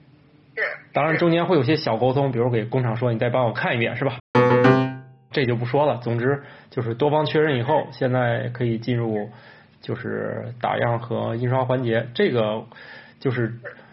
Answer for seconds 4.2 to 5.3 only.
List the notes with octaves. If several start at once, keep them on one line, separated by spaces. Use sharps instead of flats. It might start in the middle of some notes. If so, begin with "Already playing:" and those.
B2
B2
C3